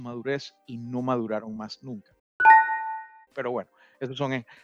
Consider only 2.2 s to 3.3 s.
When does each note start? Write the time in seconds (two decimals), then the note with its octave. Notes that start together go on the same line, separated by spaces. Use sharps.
2.40 F#6
2.45 A5
2.50 A#6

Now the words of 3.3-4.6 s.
Pero bueno, esos son eh,